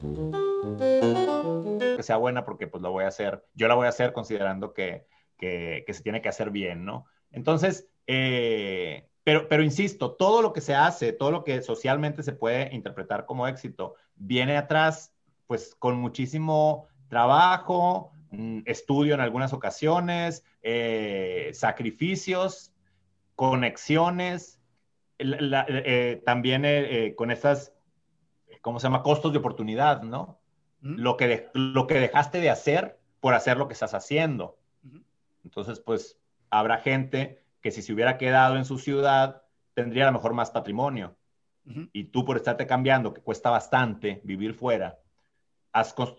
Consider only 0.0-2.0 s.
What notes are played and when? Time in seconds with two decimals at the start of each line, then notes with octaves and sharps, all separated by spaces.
0.02 D2
0.15 D#3
0.32 G4
0.63 G#2
0.80 C4
1.01 A#2
1.14 F#4
1.26 D4
1.43 E3
1.64 G#3
1.80 B3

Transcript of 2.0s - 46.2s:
que sea buena porque pues lo voy a hacer, yo la voy a hacer considerando que, que, se tiene que hacer bien, ¿no? Entonces, eh, pero, pero insisto, todo lo que se hace, todo lo que socialmente se puede interpretar como éxito, viene atrás pues con muchísimo trabajo, mm, estudio en algunas ocasiones, eh, sacrificios, conexiones, eh, también eh, con estas, ¿cómo se llama? Costos de oportunidad, ¿no? Lo, que lo que dejaste de hacer por hacer lo que estás haciendo. Entonces, pues habrá gente que si se hubiera quedado en su ciudad, tendría a lo mejor más patrimonio. Y tú por estarte cambiando, que cuesta bastante vivir fuera, has,